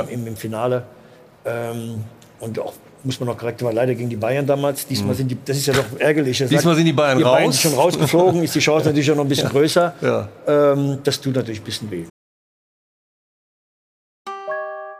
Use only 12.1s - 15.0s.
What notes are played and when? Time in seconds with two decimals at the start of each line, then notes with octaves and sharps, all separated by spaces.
14.27 G4
14.47 D#5 C#6 G#6